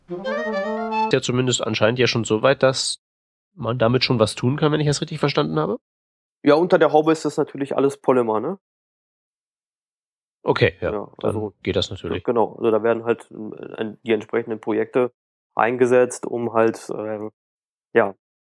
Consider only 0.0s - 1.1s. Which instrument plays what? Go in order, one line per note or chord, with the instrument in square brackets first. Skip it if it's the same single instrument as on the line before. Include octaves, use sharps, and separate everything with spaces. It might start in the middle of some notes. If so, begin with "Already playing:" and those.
[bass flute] F3
G3
[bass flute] A3 [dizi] C5
[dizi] D5
[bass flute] A#3 [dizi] D#5
[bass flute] A3
[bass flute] G3 [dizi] D5
[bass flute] A3 [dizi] D#5
[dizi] F5
A5